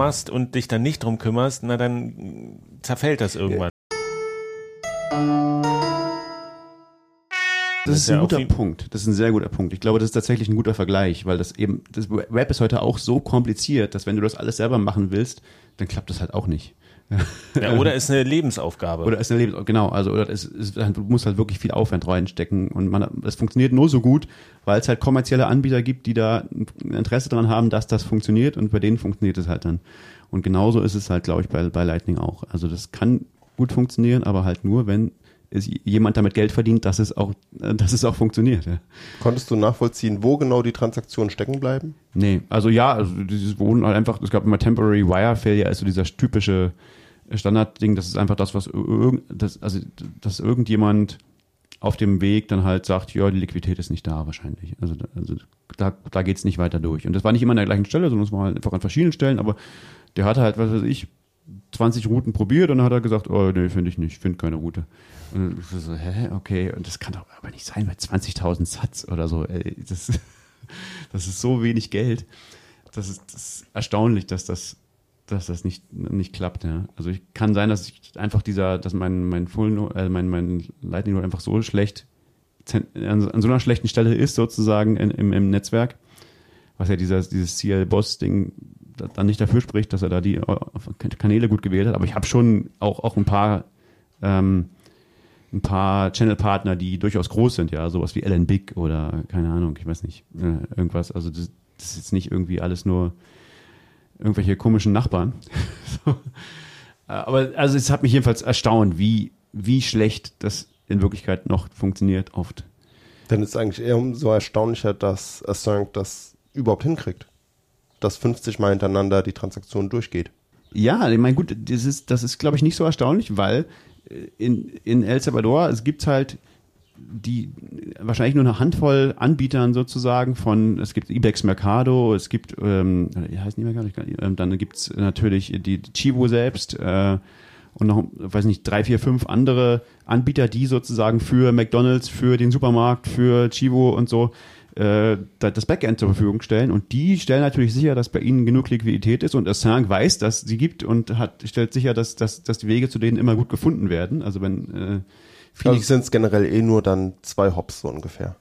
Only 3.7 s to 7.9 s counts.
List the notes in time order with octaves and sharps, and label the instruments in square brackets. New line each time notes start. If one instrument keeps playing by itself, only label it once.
[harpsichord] A4
E5
D3
A#4
E4
[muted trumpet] F#4